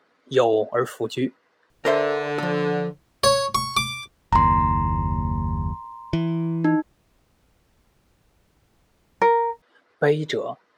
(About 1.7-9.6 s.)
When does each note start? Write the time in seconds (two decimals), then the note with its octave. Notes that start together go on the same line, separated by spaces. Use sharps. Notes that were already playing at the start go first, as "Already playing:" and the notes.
1.85 D3 A#4 C5 E5
2.38 F3 A4
3.24 C#5
3.55 C#6
3.77 D6
4.33 F#1 D#2 A#5 C6
6.13 E3
6.64 D#4
9.22 A#4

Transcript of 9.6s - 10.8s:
卑者